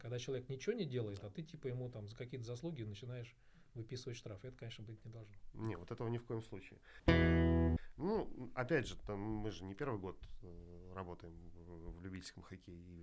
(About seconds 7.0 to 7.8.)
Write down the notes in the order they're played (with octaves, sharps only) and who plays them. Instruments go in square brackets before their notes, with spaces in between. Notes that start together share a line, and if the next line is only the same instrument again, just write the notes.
[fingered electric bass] E2 B2 E3